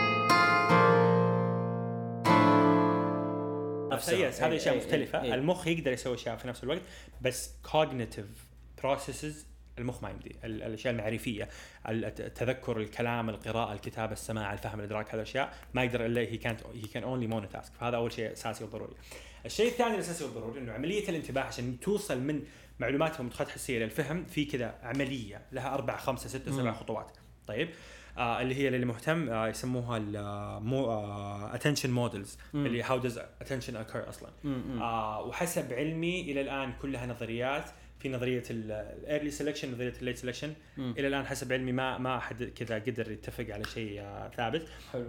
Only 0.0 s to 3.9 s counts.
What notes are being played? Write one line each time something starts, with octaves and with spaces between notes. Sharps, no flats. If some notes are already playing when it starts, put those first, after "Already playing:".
Already playing: A2 F3 A#3 G#4
F4
A#2 F3 A#3
A2 F3 A3 D4 E4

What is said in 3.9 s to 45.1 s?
نفسها yes هذه إيه، أشياء إيه، مختلفة إيه. المخ يقدر يسوي أشياء في نفس الوقت بس cognitive processes المخ ما يمدي ال- الأشياء المعرفية ال- الت- التذكر الكلام القراءة الكتابة السماع الفهم الإدراك هذه الأشياء ما يقدر إلا هي كانت هي كان only mono task فهذا أول شيء أساسي وضروري الشيء الثاني الأساسي والضروري إنه عملية الانتباه عشان توصل من معلومات ومدخلات حسية للفهم في كذا عملية لها أربع خمسة ستة سبع. خطوات طيب آه اللي هي اللي مهتم آه يسموها المو آه attention models مم. اللي how does attention occur أصلا مم. آه وحسب علمي إلى الآن كلها نظريات في نظرية ال early selection نظرية ال late selection مم. إلى الآن حسب علمي ما ما أحد كذا قدر يتفق على شيء آه ثابت حلو.